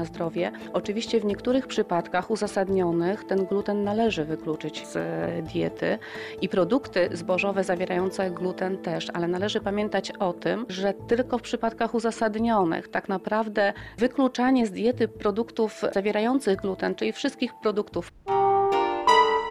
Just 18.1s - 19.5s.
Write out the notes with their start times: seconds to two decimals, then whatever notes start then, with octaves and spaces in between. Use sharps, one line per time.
18.28 A#2 F#3 G4
18.72 D4 F4 A#4
19.07 G3 G#3 A4 A#4 B5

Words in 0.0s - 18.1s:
zdrowie. Oczywiście w niektórych przypadkach uzasadnionych ten gluten należy wykluczyć z diety i produkty zbożowe zawierające gluten też, ale należy pamiętać o tym, że tylko w przypadkach uzasadnionych tak naprawdę wykluczanie z diety produktów zawierających gluten, czyli wszystkich produktów